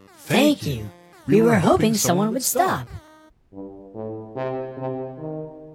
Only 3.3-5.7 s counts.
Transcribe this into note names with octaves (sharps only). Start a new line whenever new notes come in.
G2
A2
C3
C3
D#3